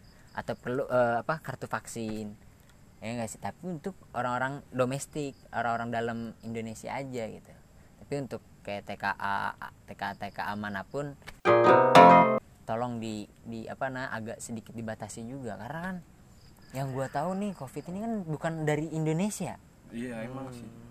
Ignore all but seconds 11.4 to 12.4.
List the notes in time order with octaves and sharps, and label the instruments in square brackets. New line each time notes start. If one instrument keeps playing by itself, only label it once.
[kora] A#2 G#4 G5
C3 B3 D#4
[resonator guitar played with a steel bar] F2 [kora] A3 C4
[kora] C5 D#5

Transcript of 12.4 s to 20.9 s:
tolong di di apa nah agak sedikit dibatasi juga. Karena kan yang gua tahu nih covid ini kan bukan dari Indonesia. Iya emang sih.